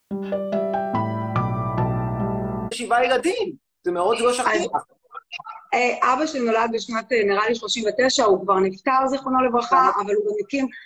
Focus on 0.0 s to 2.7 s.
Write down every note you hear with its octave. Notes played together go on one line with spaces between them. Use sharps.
G3
D5
G3 E5
G5
A2 B5
B1 D6
B1 A5
G3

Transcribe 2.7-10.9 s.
שבעה ילדים. זה מאוד לא שכיח. אה, אבא שלי נולד בשנת, אה, נראה לי 39, הוא כבר נפטר, זיכרונו לברכה, אבל הוא גם הקים...